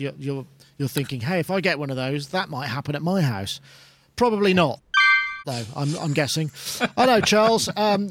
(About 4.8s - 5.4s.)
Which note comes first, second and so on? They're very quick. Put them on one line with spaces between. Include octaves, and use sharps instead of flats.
G6 D6 C7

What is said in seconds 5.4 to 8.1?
though. I'm, I'm guessing. I know, Charles. Um,